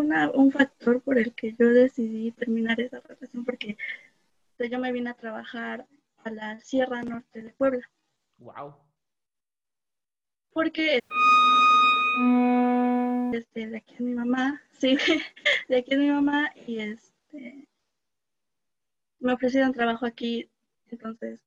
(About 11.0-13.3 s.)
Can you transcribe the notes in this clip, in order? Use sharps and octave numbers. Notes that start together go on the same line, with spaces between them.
D#6
B3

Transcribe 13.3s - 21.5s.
este, de aquí es mi mamá, sí, de aquí es mi mamá y este me ofrecieron trabajo aquí, entonces